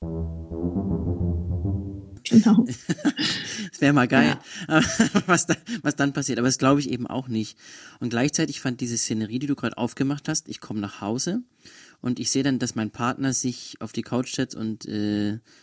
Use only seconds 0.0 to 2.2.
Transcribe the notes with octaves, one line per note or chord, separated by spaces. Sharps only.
E2
E2
F2
G2
E2
F2
F2
F2
G2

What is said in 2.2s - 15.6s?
Genau. das wäre mal geil, ja. was, da, was dann passiert. Aber das glaube ich eben auch nicht. Und gleichzeitig fand diese Szenerie, die du gerade aufgemacht hast, ich komme nach Hause und ich sehe dann, dass mein Partner sich auf die Couch setzt und äh,